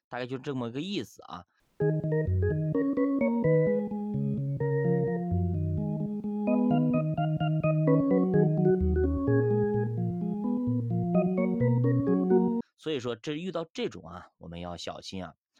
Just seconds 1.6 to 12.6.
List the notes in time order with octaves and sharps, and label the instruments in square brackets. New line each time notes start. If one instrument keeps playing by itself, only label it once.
[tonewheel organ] D#3 G#4
D#3
A#4
F#2
G#4
D#3
C#4 A#4
C#4 B4
A#3 C#5
D#3 B4
G#3
G#3
C#3
C#3
C#3 A#4
F3
F3
F#2
D#3
G#3
G#3
G#3
B3 D#5
D#3 F5
D#3 D#5
D#3 F5
D#3 F5
D#3 D#5
C#4 B4
F#3 B4
D#3 G#4
F#3
F#4
D#2
F#4
C#4
A#2 G#4
G#3
A#2
F3
G#3
B3
A#2
F3
F#3 D#5
A#3 C#5
B2 B4
C#4 A#4
F#3 G#4
A#3 F#4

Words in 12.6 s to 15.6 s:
所以说，这遇到这种啊，我们要小心啊。